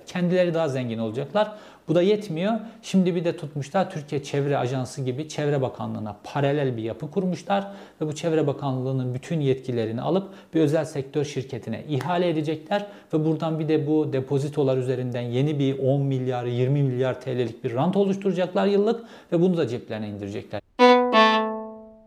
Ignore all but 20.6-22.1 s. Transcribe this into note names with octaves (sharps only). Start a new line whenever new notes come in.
B3
A3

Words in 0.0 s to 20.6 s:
Kendileri daha zengin olacaklar. Bu da yetmiyor. Şimdi bir de tutmuşlar Türkiye Çevre Ajansı gibi Çevre Bakanlığı'na paralel bir yapı kurmuşlar ve bu Çevre Bakanlığı'nın bütün yetkilerini alıp bir özel sektör şirketine ihale edecekler ve buradan bir de bu depozitolar üzerinden yeni bir 10 milyar 20 milyar TL'lik bir rant oluşturacaklar yıllık ve bunu da ceplerine indirecekler.